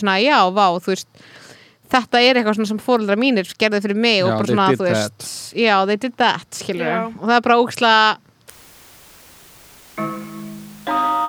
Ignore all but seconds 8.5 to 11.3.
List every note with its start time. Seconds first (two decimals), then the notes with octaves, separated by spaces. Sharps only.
9.98 D#3 G#3 E4
10.87 C4 D#4 C#5 F5 A#5 D#6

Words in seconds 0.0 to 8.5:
svona, já, vá, þú veist, þetta er eitthvað svona sem fóröldra mínir gerði fyrir mig og Já, bara they svona, did þú veist, já, they did that, skilur, Já. og það er bara ókslega,